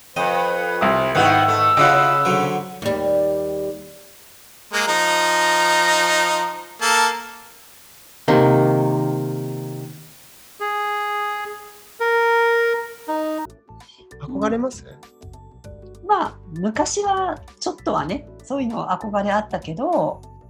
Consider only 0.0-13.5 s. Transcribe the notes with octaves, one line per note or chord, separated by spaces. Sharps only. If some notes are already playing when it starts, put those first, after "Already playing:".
F2 B4 D#5
C2 C3 D#6
G#2 D#3 B3 E4 F#5 E6
A3
C#3 E4 F4 G4 D#5 F#5
D3 F#3 C5
D#2 G3
G#3 A#3
F3 D#4 A#5
A#3 A4 A5
C3 D#3 A#3
G#4
A#4
D#4